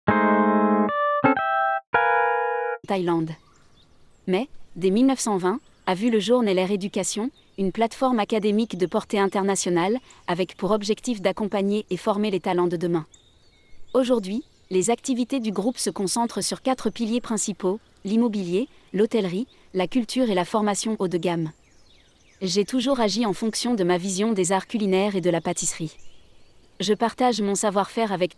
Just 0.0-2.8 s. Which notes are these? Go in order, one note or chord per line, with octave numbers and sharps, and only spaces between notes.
G#3 A3 D#4 C5
D5
C4 C#4 A4
E5 G5
A#4 B4 F5 G#5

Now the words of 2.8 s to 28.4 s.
Thaïlande. Mais, dès 1920, a vu le jour Neller Éducation, une plateforme académique de portée internationale, avec pour objectif d'accompagner et former les talents de demain. Aujourd'hui, les activités du groupe se concentrent sur quatre piliers principaux, l'immobilier, l'hôtellerie, la culture et la formation haut de gamme. J'ai toujours agi en fonction de ma vision des arts culinaires et de la pâtisserie. Je partage mon savoir-faire avec